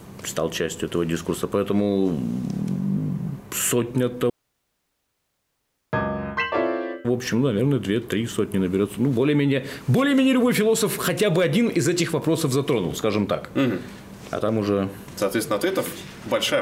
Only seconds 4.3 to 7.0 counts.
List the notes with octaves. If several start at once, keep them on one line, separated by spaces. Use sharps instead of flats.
C#2 F#2 D#5 D6 G#6
C6 G6 B6 C7 E7 F#7
C4 E4 F4 A4 C#5 D5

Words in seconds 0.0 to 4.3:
стал частью этого дискурса, поэтому сотня-то,